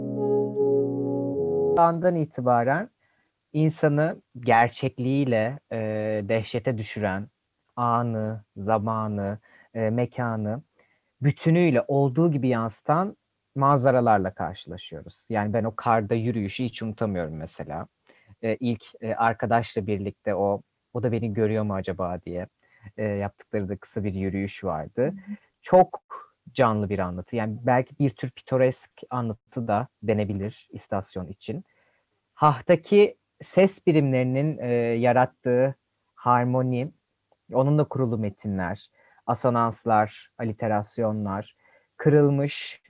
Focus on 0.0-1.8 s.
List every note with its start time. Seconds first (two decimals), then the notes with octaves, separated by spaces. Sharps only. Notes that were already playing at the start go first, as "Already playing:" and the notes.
Already playing: B2 G#3 C#4
0.18 G#4
0.56 B2 F#3 C#4 G#4
0.95 G#4
1.34 F#2 C#3 E3 B3 G#4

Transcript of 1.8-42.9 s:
andan itibaren insanı gerçekliğiyle e, dehşete düşüren anı, zamanı, e, mekanı bütünüyle olduğu gibi yansıtan manzaralarla karşılaşıyoruz. Yani ben o karda yürüyüşü hiç unutamıyorum mesela. E, ilk e, arkadaşla birlikte o o da beni görüyor mu acaba diye e, yaptıkları da kısa bir yürüyüş vardı. Çok canlı bir anlatı. Yani belki bir tür pitoresk anlatı da denebilir istasyon için. Hahtaki ses birimlerinin e, yarattığı harmoni, onunla kurulu metinler, asonanslar, aliterasyonlar, kırılmış